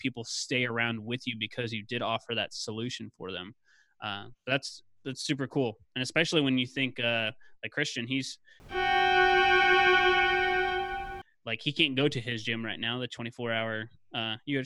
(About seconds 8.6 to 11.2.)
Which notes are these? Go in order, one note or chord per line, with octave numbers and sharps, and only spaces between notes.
F#4 G5